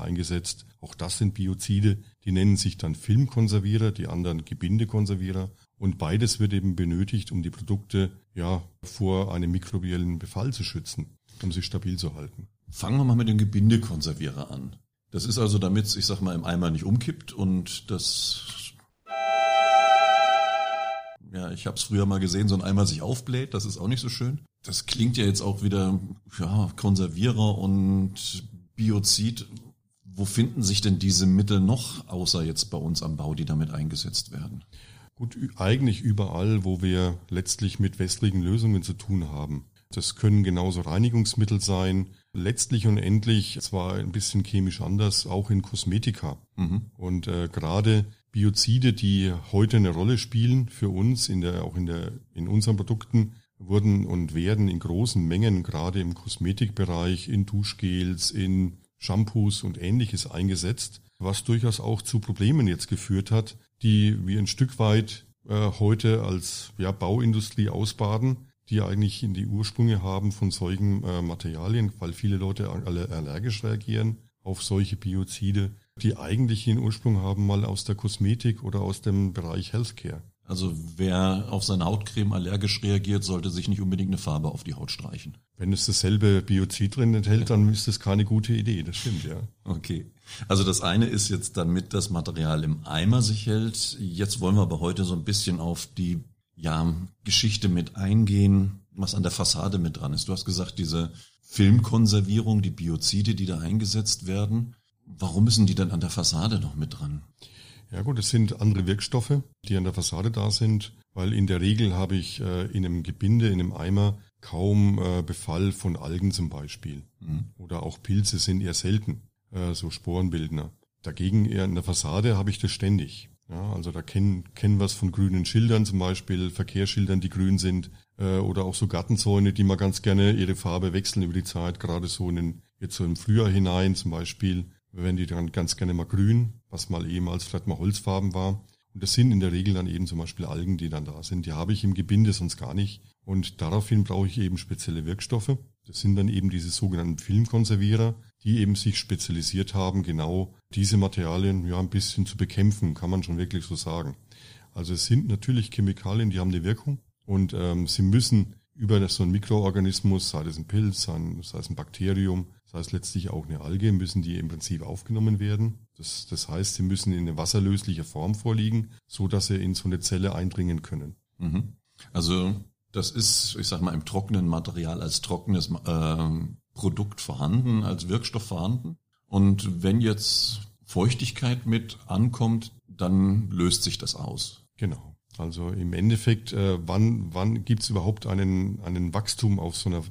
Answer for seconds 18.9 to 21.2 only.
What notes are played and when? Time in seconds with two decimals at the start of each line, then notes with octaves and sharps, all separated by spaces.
19.12 E5 G5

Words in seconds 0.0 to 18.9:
eingesetzt. Auch das sind Biozide, die nennen sich dann Filmkonservierer, die anderen Gebindekonservierer. Und beides wird eben benötigt, um die Produkte ja vor einem mikrobiellen Befall zu schützen, um sie stabil zu halten. Fangen wir mal mit dem Gebindekonservierer an. Das ist also, damit ich sag mal, im Eimer nicht umkippt und das,